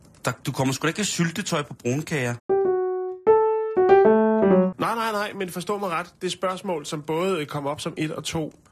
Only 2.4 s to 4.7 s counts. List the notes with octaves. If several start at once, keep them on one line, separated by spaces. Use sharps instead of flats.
G4
F#4
A4
F#4
G4
A3
G3
F#3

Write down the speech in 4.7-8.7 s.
Nej, nej, nej, men forstå mig ret. Det spørgsmål, som både kom op som et og to,